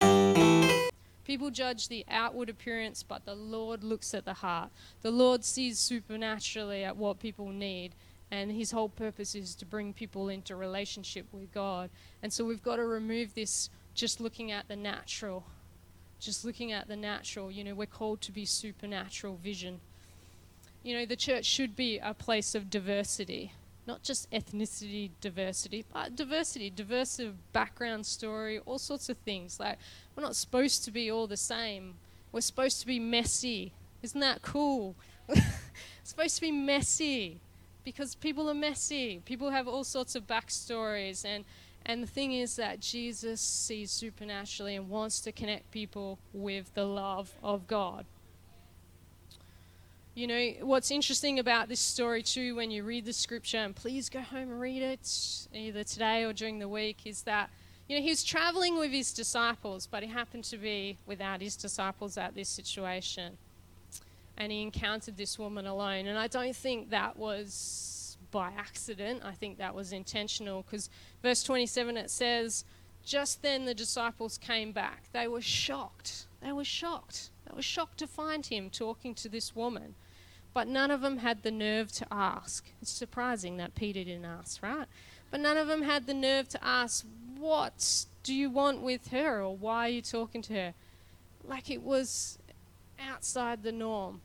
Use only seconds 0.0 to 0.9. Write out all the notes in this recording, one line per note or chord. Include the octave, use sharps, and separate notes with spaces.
G2 G4
E3 A3
C5
B4